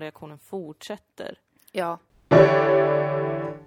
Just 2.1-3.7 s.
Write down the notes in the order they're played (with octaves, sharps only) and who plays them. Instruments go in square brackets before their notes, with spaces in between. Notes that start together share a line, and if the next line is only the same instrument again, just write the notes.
[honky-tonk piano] D3 E3 D4 E4 G4 C#5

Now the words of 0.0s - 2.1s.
reaktionen fortsätter Ja,